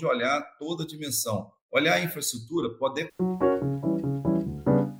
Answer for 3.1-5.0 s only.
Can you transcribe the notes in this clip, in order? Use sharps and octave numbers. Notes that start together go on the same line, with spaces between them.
F#3
C#4 F#4 A#4 C#5
C#3
E3 G3 C#4 E4
C#3
E3 G3 C#4 E4
D2
C#3 G3 B3 D4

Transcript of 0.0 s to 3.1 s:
de olhar toda a dimensão. Olhar a infraestrutura, poder